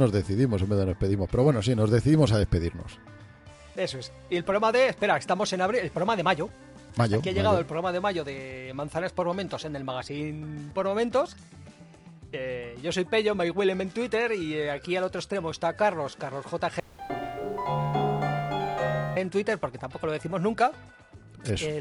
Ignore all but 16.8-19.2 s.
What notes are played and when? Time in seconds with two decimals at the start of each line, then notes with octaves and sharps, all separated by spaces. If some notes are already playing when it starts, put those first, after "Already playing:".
16.99 G5
17.10 B2 D5 F5
17.37 G3 D4 G#4
17.58 B5
17.66 D2 F5 G#5
17.94 D3 G#3 B3 D4 F5 G#5
18.22 D3 D5 F5
18.49 G3 D4 G#5
18.60 G5
18.68 F5
18.77 D2 C5 D#5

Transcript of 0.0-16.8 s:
nos decidimos en vez de nos despedimos. Pero bueno, sí, nos decidimos a despedirnos. Eso es. Y el programa de... Espera, estamos en abril. El programa de mayo. Mayo. Aquí ha llegado el programa de mayo de Manzanas por Momentos en el magazine por Momentos. Eh, yo soy Pello, Mike Willem en Twitter y eh, aquí al otro extremo está Carlos, Carlos JG